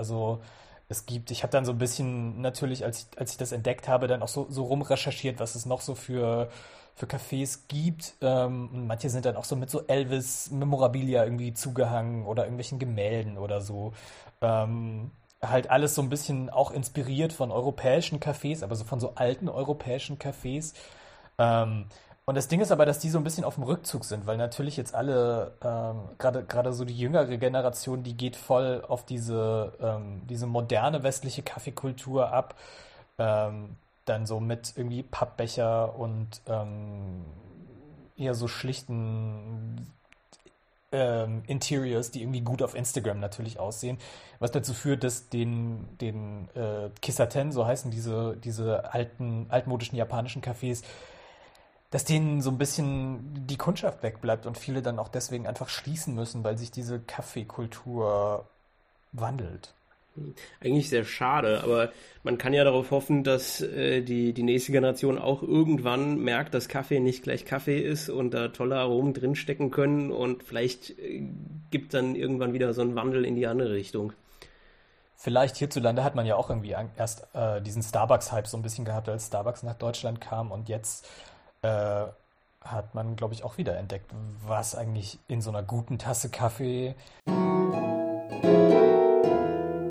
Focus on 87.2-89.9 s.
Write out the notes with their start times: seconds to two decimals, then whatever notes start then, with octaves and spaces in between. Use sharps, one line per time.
87.26 D#3 E3 F#3 F#4
87.71 A#2 E4 G#5
88.30 C#5 G#5
88.43 F3 E4 F4 G#4 C5 C#5
88.70 B3 F#4 A4 A#4 E5 G5
89.24 E2 G#2 E3 F4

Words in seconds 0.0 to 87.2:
Also es gibt, ich habe dann so ein bisschen natürlich, als ich, als ich das entdeckt habe, dann auch so, so rumrecherchiert, was es noch so für für Cafés gibt. Ähm, manche sind dann auch so mit so Elvis-Memorabilia irgendwie zugehangen oder irgendwelchen Gemälden oder so. Ähm, halt alles so ein bisschen auch inspiriert von europäischen Cafés, aber so von so alten europäischen Cafés. Ähm, und das Ding ist aber, dass die so ein bisschen auf dem Rückzug sind, weil natürlich jetzt alle, ähm, gerade gerade so die jüngere Generation, die geht voll auf diese, ähm, diese moderne westliche Kaffeekultur ab. Ähm, dann so mit irgendwie Pappbecher und ähm, eher so schlichten ähm, Interiors, die irgendwie gut auf Instagram natürlich aussehen, was dazu führt, dass den, den äh, Kisaten, so heißen diese, diese alten, altmodischen japanischen Cafés, dass denen so ein bisschen die Kundschaft wegbleibt und viele dann auch deswegen einfach schließen müssen, weil sich diese Kaffeekultur wandelt. Eigentlich sehr schade, aber man kann ja darauf hoffen, dass äh, die, die nächste Generation auch irgendwann merkt, dass Kaffee nicht gleich Kaffee ist und da tolle Aromen drinstecken können und vielleicht äh, gibt dann irgendwann wieder so einen Wandel in die andere Richtung. Vielleicht hierzulande hat man ja auch irgendwie erst äh, diesen Starbucks-Hype so ein bisschen gehabt, als Starbucks nach Deutschland kam und jetzt äh, hat man, glaube ich, auch wieder entdeckt, was eigentlich in so einer guten Tasse Kaffee